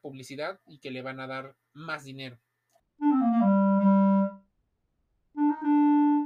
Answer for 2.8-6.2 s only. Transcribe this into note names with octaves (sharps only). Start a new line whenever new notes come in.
D4
C4
A#3
A#3
G3
G3
D4
D#4
D4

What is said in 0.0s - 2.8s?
publicidad y que le van a dar más dinero.